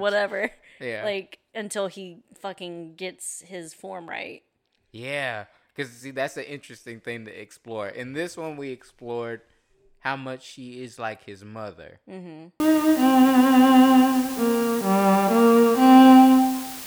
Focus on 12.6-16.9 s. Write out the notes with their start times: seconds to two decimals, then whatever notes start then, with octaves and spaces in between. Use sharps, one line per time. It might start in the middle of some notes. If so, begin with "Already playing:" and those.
Already playing: D#4
12.99 C4
14.38 A#3
14.84 G3
15.32 A#3
15.78 C4